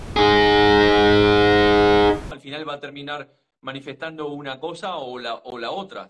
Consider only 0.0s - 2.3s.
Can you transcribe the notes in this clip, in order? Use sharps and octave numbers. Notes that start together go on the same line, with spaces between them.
D#4 G#4